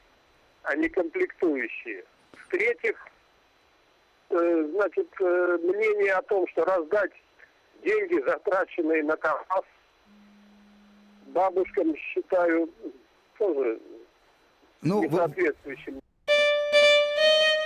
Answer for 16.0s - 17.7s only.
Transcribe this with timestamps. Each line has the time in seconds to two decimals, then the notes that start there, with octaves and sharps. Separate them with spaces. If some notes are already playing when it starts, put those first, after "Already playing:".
16.28 D5
16.73 D5
17.18 D#5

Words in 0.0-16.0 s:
а не комплектующие. В-третьих, э, значит, э, мнение о том, что раздать деньги, затраченные на КАМАЗ, бабушкам, считаю, тоже ну, не соответствующее вы...